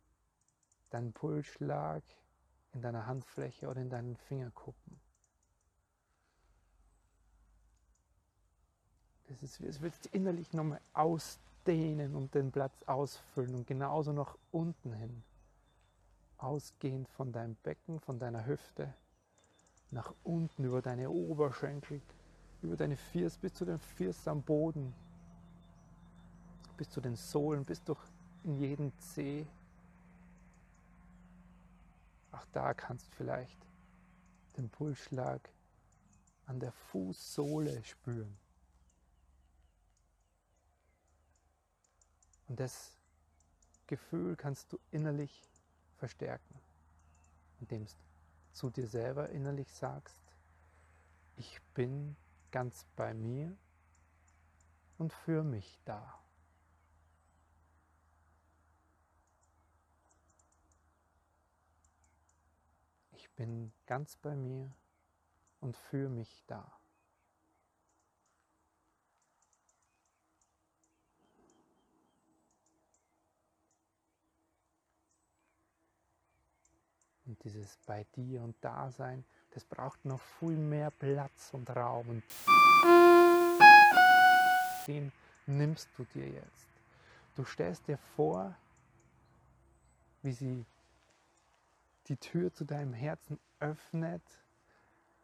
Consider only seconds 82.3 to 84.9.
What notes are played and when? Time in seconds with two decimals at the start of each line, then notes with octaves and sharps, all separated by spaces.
82.48 D6
82.86 F4
83.61 G#5
83.94 F#5